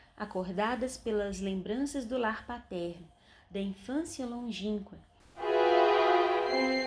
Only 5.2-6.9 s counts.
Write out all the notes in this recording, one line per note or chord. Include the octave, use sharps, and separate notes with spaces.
F4 F#4 G#4 B4 E5 G5
C4 C7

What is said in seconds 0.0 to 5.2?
acordadas pelas lembranças do lar paterno, da infância longínqua,